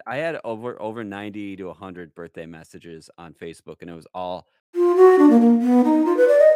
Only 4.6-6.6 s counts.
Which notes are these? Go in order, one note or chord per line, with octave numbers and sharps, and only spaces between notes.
F4
F#4
D4
A#3
A#3
B3
D#4
F4
B4
D5
D#5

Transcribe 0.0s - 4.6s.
I had over over 90 to 100 birthday messages on Facebook and it was all